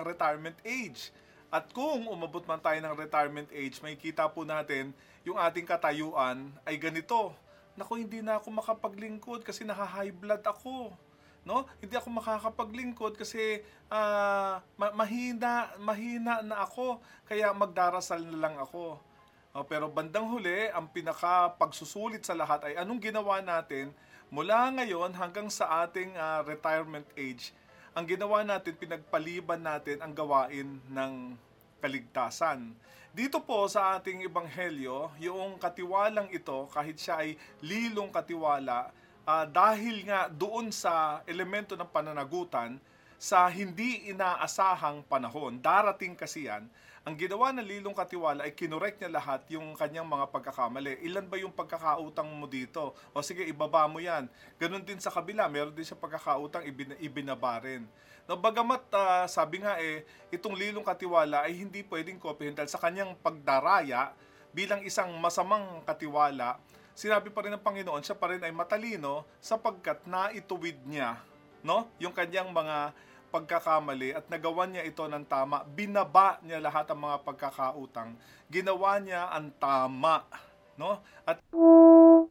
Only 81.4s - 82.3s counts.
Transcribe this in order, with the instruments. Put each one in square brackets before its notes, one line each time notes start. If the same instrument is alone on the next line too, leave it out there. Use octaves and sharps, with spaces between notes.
[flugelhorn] E4